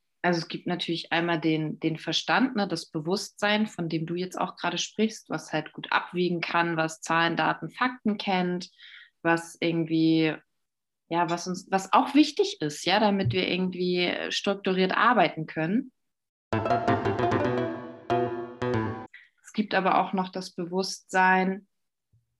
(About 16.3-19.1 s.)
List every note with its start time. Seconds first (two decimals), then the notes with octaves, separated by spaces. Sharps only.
16.53 A2 E5
16.65 E5
16.70 B2 F5
16.88 A2 C3 F5
17.05 A2 G4
17.19 B2
17.23 F4
17.31 A2 C3
17.40 D4
17.45 B2
17.58 E4
18.10 B2 F4
18.62 B2
18.74 A2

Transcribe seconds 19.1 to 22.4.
Es gibt aber auch noch das Bewusstsein,